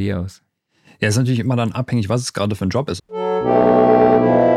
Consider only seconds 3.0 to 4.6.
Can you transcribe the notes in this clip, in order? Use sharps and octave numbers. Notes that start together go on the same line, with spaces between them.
F#3 A4
B1 A3 G4
B2 F3 E4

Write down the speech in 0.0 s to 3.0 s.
dir aus? Ja, ist natürlich immer dann abhängig, was es gerade für ein Job ist.